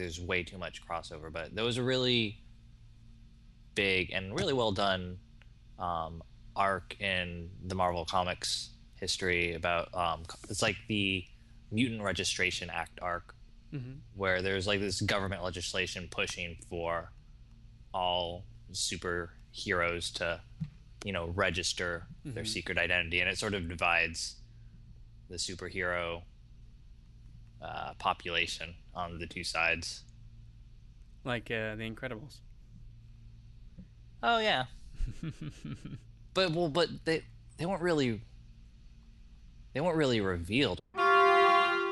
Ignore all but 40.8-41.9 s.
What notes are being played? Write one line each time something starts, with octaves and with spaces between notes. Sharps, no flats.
F4 G4 C#6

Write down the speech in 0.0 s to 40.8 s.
there's way too much crossover. But there was a really big and really well done um, arc in the Marvel Comics history about um, it's like the Mutant Registration Act arc, where there's like this government legislation pushing for all superheroes to, you know, register their secret identity, and it sort of divides the superhero uh, population on the two sides. Like uh, the Incredibles. Oh yeah, but well, but they they weren't really they weren't really revealed,